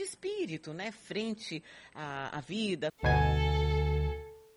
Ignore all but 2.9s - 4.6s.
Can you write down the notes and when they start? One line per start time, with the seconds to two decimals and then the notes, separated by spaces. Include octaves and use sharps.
3.03 G1 D2 B2 A4 G#5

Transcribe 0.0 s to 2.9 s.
espírito, né? Frente à, à vida,